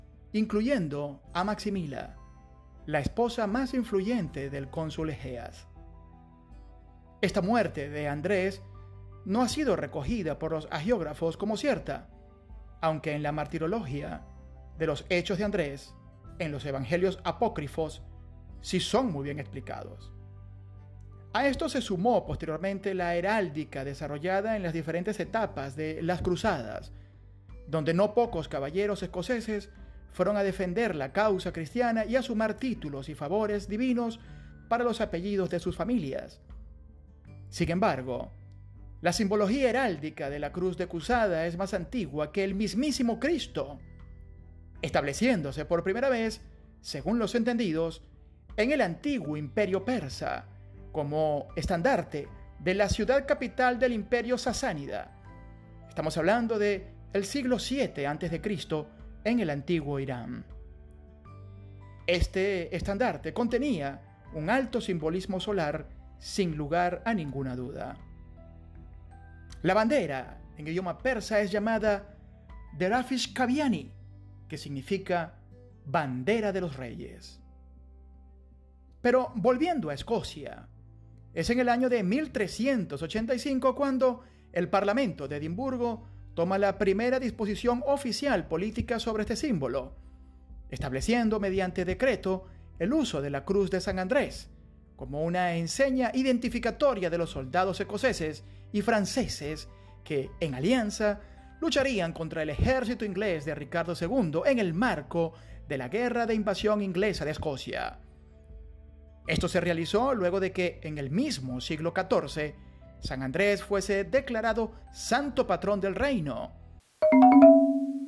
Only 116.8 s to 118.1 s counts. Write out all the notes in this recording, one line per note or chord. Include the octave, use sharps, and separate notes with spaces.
D#5
C4
F#5
C#4
E5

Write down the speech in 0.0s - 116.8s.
incluyendo a Maximila, la esposa más influyente del cónsul Egeas. Esta muerte de Andrés no ha sido recogida por los agiógrafos como cierta, aunque en la martirología de los hechos de Andrés, en los evangelios apócrifos, sí son muy bien explicados. A esto se sumó posteriormente la heráldica desarrollada en las diferentes etapas de las cruzadas, donde no pocos caballeros escoceses fueron a defender la causa cristiana y a sumar títulos y favores divinos para los apellidos de sus familias. Sin embargo, la simbología heráldica de la cruz de cruzada es más antigua que el mismísimo Cristo, estableciéndose por primera vez, según los entendidos, en el antiguo imperio persa, como estandarte de la ciudad capital del imperio sasánida. Estamos hablando de siglo 7 a.C. en el antiguo Irán. Este estandarte contenía un alto simbolismo solar sin lugar a ninguna duda. La bandera en idioma persa es llamada Derafish Kaviani, que significa bandera de los reyes. Pero volviendo a Escocia, es en el año de 1385 cuando el Parlamento de Edimburgo toma la primera disposición oficial política sobre este símbolo, estableciendo mediante decreto el uso de la Cruz de San Andrés como una enseña identificatoria de los soldados escoceses y franceses que, en alianza, lucharían contra el ejército inglés de Ricardo II en el marco de la Guerra de Invasión Inglesa de Escocia. Esto se realizó luego de que en el mismo siglo XIV San Andrés fuese declarado santo patrón del reino